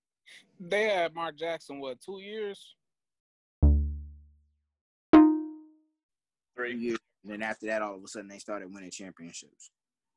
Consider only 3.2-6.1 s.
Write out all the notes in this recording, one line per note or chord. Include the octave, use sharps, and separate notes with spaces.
D2
D#4 F4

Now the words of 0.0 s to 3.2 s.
They had Mark Jackson what two years?